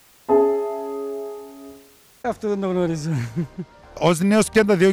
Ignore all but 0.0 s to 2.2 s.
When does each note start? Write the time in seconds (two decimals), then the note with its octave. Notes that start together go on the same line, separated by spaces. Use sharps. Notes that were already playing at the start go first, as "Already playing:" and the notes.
0.29 C#4 G#4 E5 A5